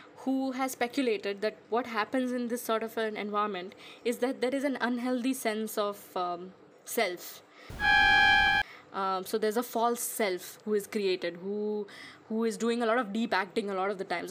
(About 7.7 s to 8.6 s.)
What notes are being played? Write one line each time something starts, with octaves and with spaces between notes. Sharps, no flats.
G5 G#5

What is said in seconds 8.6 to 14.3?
Um, so there's a false self who is created, who who is doing a lot of deep acting a lot of the times.